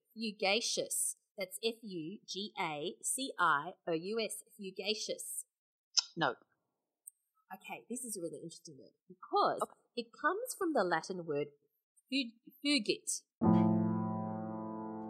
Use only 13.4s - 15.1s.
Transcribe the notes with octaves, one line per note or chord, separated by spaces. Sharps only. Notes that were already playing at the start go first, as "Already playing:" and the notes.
A2 F3 A3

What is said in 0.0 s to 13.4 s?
Fugacious. That's F U G A C I O U S. Fugacious. no. Okay, this is a really interesting word because it comes from the Latin word fug- fugit.